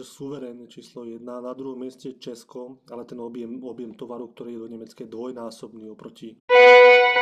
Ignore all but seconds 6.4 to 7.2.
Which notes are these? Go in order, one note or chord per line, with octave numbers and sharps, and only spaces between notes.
B4 F#5